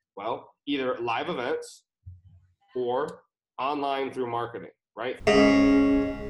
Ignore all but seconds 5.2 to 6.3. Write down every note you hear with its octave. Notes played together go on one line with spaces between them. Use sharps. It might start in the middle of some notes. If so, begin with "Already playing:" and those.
G#2 C#4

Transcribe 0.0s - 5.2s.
Well, either live events or online through marketing, right?